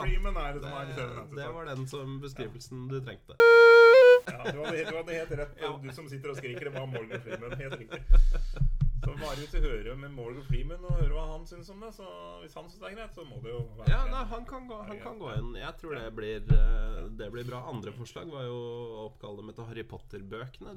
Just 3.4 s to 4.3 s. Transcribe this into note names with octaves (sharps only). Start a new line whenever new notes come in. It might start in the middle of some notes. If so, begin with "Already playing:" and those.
Already playing: A#4
C5
B4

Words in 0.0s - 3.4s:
Freeman er det som er Det, altså. det var den som beskrivelsen du trengte.